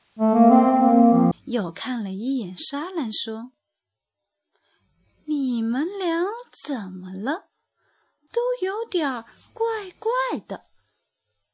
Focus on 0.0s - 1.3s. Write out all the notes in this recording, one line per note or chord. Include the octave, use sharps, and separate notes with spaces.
A3
A#3
C4
A#3
F3